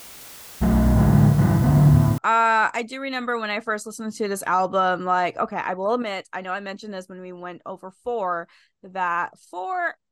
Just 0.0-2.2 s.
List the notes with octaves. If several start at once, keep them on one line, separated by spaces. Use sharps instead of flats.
B1 F#3 A3
A2 D3 G#3
G2 C3 E3 F#3
D1 D3 B3
A2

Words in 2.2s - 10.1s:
Uh, I do remember when I first listened to this album. Like, okay, I will admit, I know I mentioned this when we went over four. That four